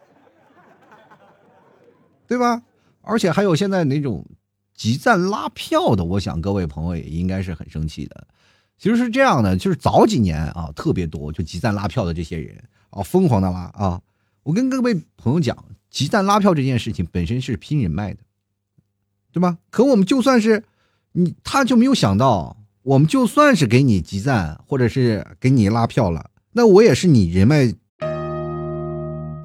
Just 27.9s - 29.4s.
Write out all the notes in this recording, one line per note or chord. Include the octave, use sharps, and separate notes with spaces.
D#2 F4 D#5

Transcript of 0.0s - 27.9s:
对吧？而且还有现在那种集赞拉票的，我想各位朋友也应该是很生气的。其实是这样的，就是早几年啊，特别多就集赞拉票的这些人啊，疯狂的拉啊。我跟各位朋友讲。集赞拉票这件事情本身是拼人脉的，对吧？可我们就算是你，他就没有想到，我们就算是给你集赞，或者是给你拉票了，那我也是你人脉